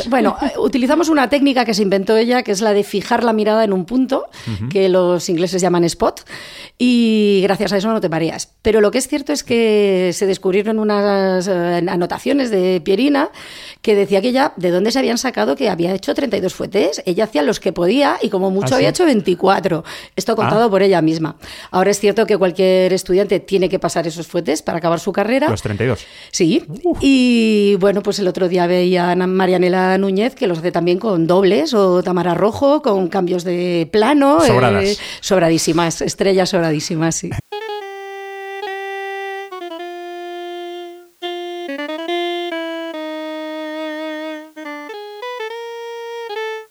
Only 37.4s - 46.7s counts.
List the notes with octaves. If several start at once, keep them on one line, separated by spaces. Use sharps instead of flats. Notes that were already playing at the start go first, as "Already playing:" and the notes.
G#4
A4
G#4
G4
G#4
G4
F#4
F4
E4
F4
F4
C#4
D4
D#4
E4
F4
E4
D#4
D#4
D4
A4
G#4
B4
A4
A#4
G#4
A4